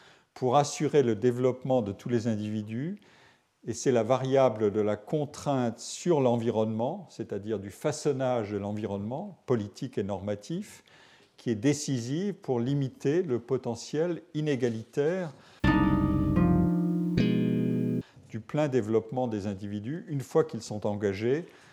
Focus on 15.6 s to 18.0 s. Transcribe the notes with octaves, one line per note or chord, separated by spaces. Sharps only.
F#1 C2 D4 D#4
F3
B2 G#3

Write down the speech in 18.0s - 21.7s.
du plein développement des individus une fois qu'ils sont engagés